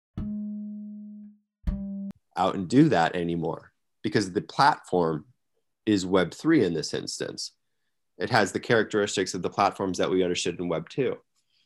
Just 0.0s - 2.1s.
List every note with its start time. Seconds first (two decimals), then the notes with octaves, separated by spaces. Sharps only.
0.18 G#3
1.67 G3